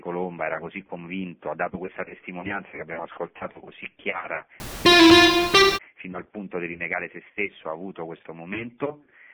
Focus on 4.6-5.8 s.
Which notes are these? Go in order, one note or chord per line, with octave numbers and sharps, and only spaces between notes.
F4
E4
F4
G4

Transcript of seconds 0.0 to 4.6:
colomba era così convinto, ha dato questa testimonianza che abbiamo ascoltato così chiara